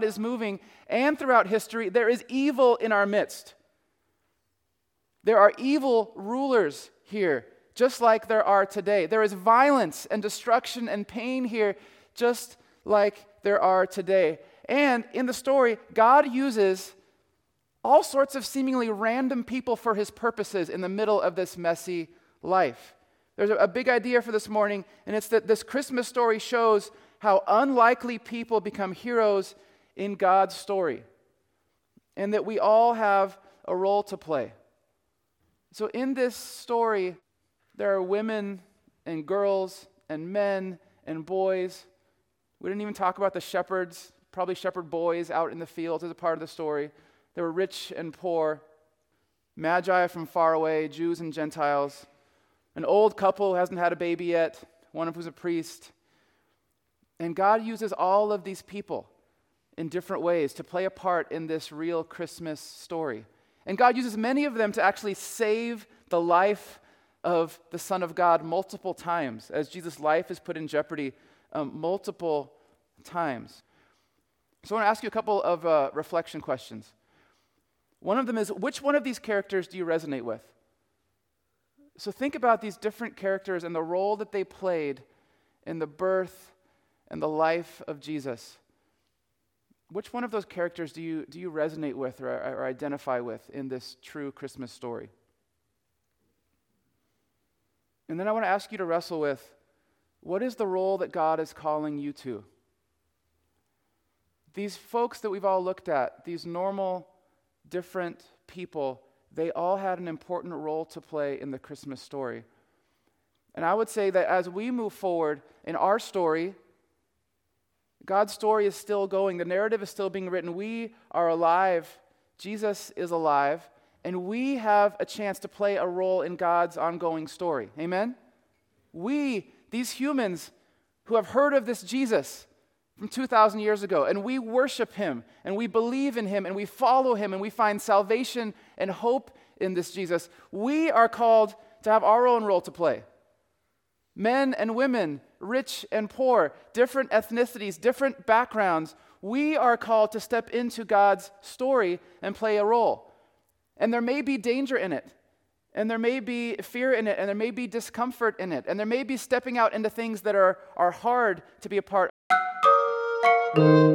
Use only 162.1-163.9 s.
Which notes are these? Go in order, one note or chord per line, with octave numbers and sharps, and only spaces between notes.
F#5 E6 F#6
A#4 C#5 D6 D#6
F5 C#6 C#7
D#3 A4 C5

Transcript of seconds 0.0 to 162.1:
is moving. And throughout history, there is evil in our midst. There are evil rulers here, just like there are today. There is violence and destruction and pain here, just like there are today. And in the story, God uses all sorts of seemingly random people for his purposes in the middle of this messy life. There's a, big idea for this morning, and it's that this Christmas story shows how unlikely people become heroes in God's story, and that we all have a role to play. So, in this story, there are women and girls and men and boys. We didn't even talk about the shepherds, probably shepherd boys out in the fields as a part of the story. There were rich and poor, magi from far away, Jews and Gentiles an old couple who hasn't had a baby yet, one of who's a priest. And God uses all of these people in different ways to play a part in this real Christmas story. And God uses many of them to actually save the life of the Son of God multiple times, as Jesus' life is put in jeopardy um, multiple times. So I want to ask you a couple of uh, reflection questions. One of them is which one of these characters do you resonate with? So think about these different characters and the role that they played in the birth and the life of Jesus. Which one of those characters do you, do you resonate with or, or identify with in this true Christmas story? And then I want to ask you to wrestle with what is the role that God is calling you to? These folks that we've all looked at, these normal, different people, they all had an important role to play in the Christmas story. And I would say that as we move forward in our story, God's story is still going. The narrative is still being written. We are alive. Jesus is alive. And we have a chance to play a role in God's ongoing story. Amen? We, these humans who have heard of this Jesus, from 2,000 years ago, and we worship him, and we believe in him, and we follow him, and we find salvation and hope in this Jesus, we are called to have our own role to play. Men and women, rich and poor, different ethnicities, different backgrounds, we are called to step into God's story and play a role. And there may be danger in it. And there may be fear in it, and there may be discomfort in it, and there may be stepping out into things that are, are hard to be a part